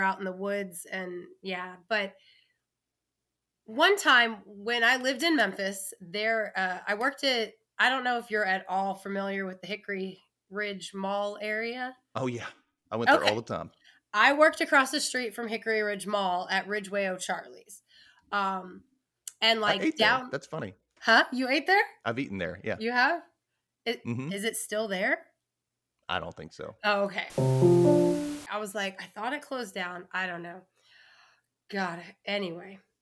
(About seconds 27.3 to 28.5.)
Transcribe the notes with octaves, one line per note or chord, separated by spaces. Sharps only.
C3
F3
D4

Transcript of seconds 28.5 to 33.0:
I was like, I thought it closed down. I don't know. God. Anyway,